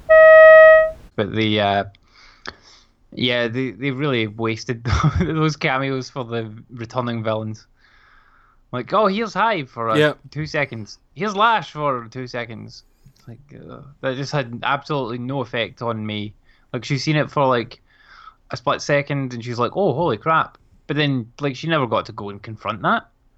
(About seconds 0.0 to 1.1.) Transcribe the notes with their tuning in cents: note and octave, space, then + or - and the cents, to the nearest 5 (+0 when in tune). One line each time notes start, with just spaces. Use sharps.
D#5 +35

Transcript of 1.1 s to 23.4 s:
but the uh, yeah, they they really wasted those cameos for the returning villains. Like, oh, here's Hive for uh, two seconds. Here's Lash for two seconds. Like uh, that just had absolutely no effect on me. Like she's seen it for like a split second, and she's like, "Oh, holy crap!" But then, like, she never got to go and confront that.